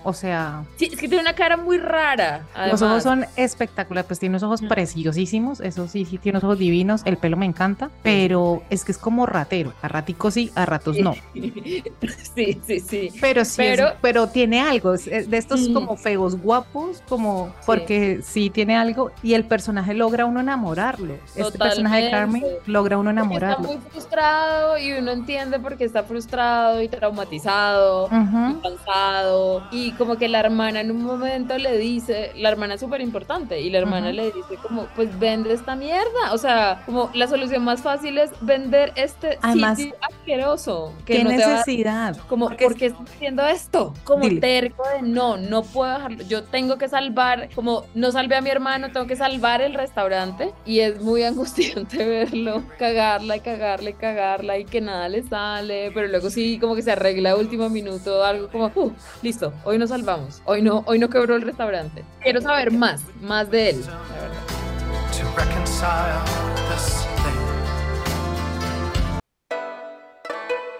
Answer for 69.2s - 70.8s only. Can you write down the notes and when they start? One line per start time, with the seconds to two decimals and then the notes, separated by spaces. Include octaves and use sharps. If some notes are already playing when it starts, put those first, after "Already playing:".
69.51 D3 G3 B3 E5
70.25 E5
70.30 E3 A3 D5
70.49 B4